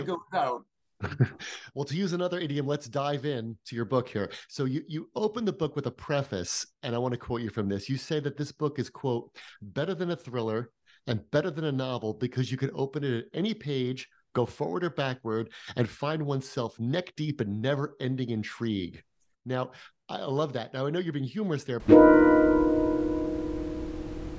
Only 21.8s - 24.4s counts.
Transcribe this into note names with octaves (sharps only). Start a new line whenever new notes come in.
D4 D#4 F4 A#4 B4